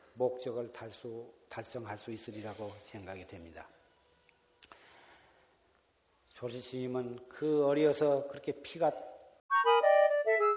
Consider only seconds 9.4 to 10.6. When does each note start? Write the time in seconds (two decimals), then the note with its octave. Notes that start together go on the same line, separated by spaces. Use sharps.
9.52 A#5 C#6 G6
9.66 A#4 G#5 B5 D#6
9.82 D5 D#5 G5
10.09 D5
10.25 A4 E5
10.39 G#4 E6